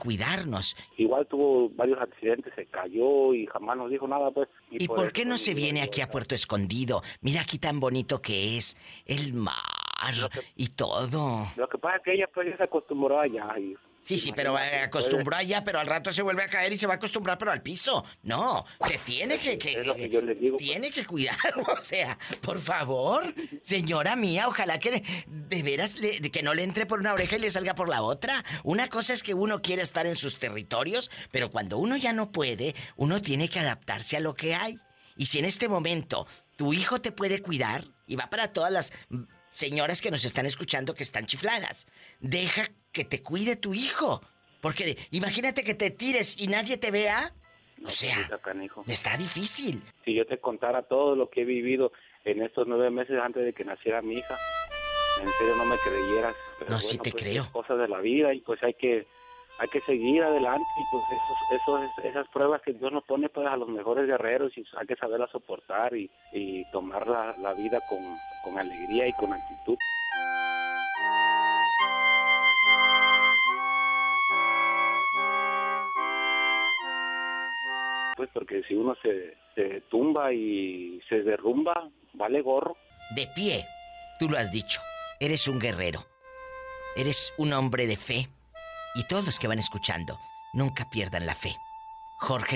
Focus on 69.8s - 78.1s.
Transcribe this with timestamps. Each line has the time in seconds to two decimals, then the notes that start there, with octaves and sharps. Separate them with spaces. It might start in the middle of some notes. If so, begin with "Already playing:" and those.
Already playing: A#5
70.12 C4 F4 G5
70.96 G#3 E4 G4 A#5
71.79 G3 C4 G4 C6
72.63 G#3 C4 G4
73.46 C4 G4 C#6
74.29 G3 C#4 E4 G4
75.13 G#3 C#4 G4
75.96 C4 E4 G4 C6
76.80 C4 F4 A#5
77.63 C4 G4